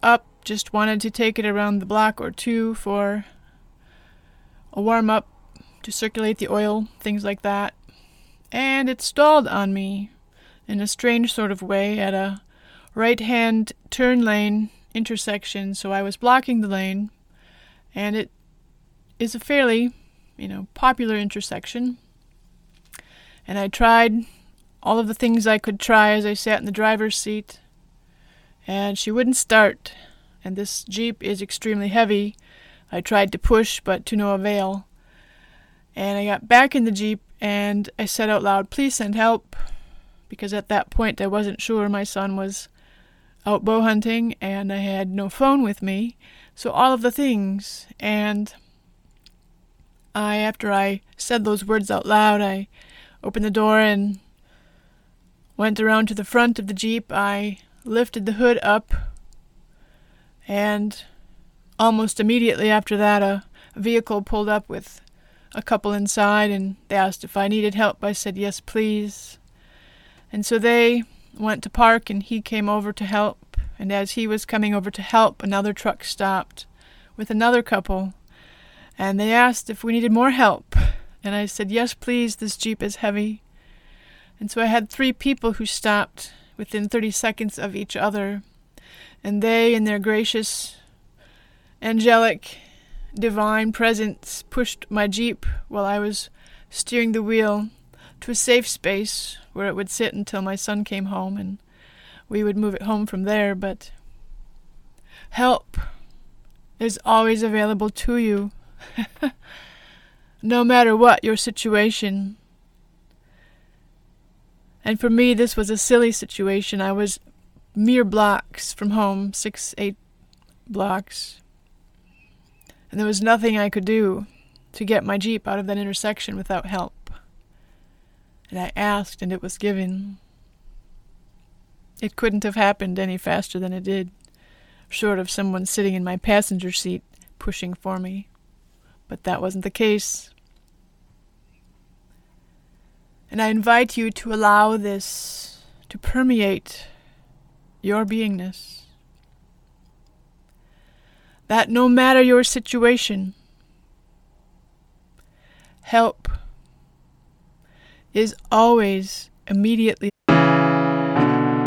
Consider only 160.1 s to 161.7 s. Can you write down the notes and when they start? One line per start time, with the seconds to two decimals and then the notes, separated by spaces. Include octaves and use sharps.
160.29 C#3 E3
161.16 B2 D3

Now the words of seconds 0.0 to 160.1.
up, just wanted to take it around the block or two for a warm up to circulate the oil, things like that. And it stalled on me in a strange sort of way at a right hand turn lane intersection, so I was blocking the lane, and it is a fairly, you know, popular intersection. And I tried all of the things I could try as I sat in the driver's seat, and she wouldn't start. And this Jeep is extremely heavy. I tried to push, but to no avail. And I got back in the Jeep and I said out loud, Please send help. Because at that point I wasn't sure my son was out bow hunting and I had no phone with me. So all of the things. And I, after I said those words out loud, I opened the door and went around to the front of the Jeep. I lifted the hood up and almost immediately after that a, vehicle pulled up with a couple inside and they asked if I needed help. I said yes, please. And so they went to park and he came over to help. And as he was coming over to help, another truck stopped with another couple. And they asked if we needed more help. And I said, Yes, please, this Jeep is heavy. And so I had three people who stopped within 30 seconds of each other, and they, in their gracious, angelic, divine presence, pushed my Jeep while I was steering the wheel to a safe space where it would sit until my son came home and we would move it home from there. But help is always available to you, no matter what your situation. And for me, this was a silly situation. I was mere blocks from home, six, eight blocks. And there was nothing I could do to get my Jeep out of that intersection without help. And I asked, and it was given. It couldn't have happened any faster than it did, short of someone sitting in my passenger seat pushing for me. But that wasn't the case. And I invite you to allow this to permeate your beingness. That no matter your situation, help is always immediately